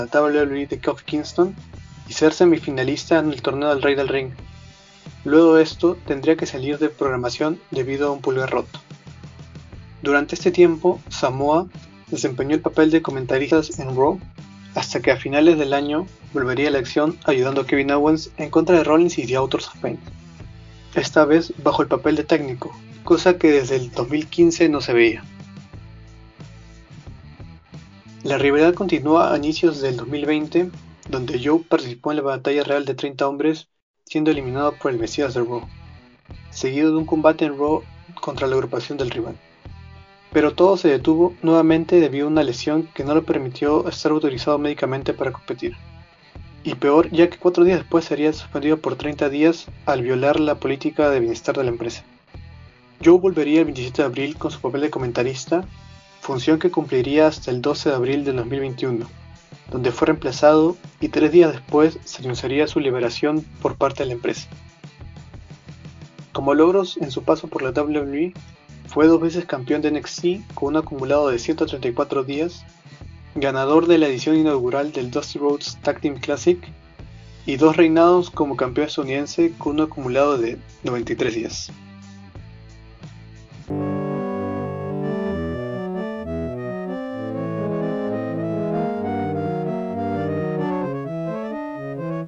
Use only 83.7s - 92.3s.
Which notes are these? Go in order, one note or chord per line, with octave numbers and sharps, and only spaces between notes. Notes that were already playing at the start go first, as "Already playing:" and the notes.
Already playing: G2 D3
C#5
G3
B3
G2
D3
G3
A3 D5
E2
B2
F#3
A3 D5
E2
E5
B2
D#5
F#3
C4 D5
A2
E3 C#5
G#3
C#5
C4 D5
A2
D#5
E3
D#5
E5
G#3
A#3 F5
G2
F#5
D#3
F5
F#3
A#3 E5
G2
F5
D#3 D5
D#5
F#3
D4 D5
C#5
C#3 C5
C#5
E3 E5
A3 C5
C#5
D5
D4 D#5
C#3
E3 C5
C#5